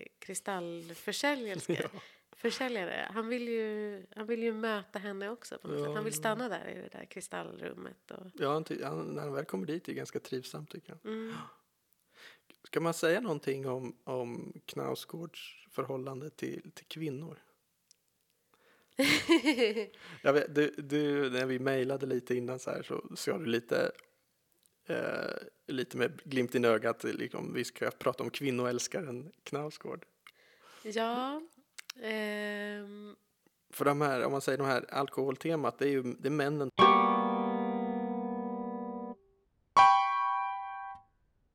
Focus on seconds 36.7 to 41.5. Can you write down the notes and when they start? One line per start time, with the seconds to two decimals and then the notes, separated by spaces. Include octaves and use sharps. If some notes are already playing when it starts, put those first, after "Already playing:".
36.79 G3 A#3 B3 G4 C#6
39.77 G5 B5 C#6